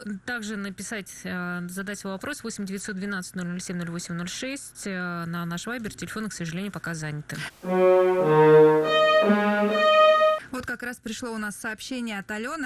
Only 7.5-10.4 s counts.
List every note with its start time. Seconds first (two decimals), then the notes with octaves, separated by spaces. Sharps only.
7.66 F#3
8.25 D#3
8.84 D#5
9.25 G#3
9.72 D#5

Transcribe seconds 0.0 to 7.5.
также написать, э, задать свой вопрос 8 912 007 0806 на наш вайбер. Телефоны, к сожалению, пока заняты.